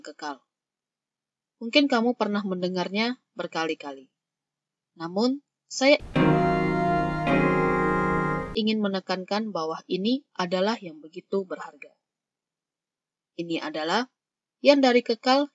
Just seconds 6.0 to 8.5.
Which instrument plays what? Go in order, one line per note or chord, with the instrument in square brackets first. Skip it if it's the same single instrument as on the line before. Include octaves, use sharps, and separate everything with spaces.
[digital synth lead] D#3 [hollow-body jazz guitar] F#3 C4 [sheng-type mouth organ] F4 F5 A#5
[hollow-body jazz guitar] F#3 C4 C#4 [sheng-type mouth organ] G#4 A#4 C5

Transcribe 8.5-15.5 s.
ingin menekankan bahwa ini adalah yang begitu berharga. Ini adalah yang dari kekal